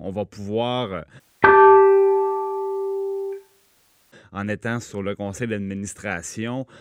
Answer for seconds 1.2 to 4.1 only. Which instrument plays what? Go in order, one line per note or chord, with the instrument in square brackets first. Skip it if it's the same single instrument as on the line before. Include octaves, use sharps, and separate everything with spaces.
[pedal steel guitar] G4 A5 D6 G6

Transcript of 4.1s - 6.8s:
en étant sur le conseil d'administration,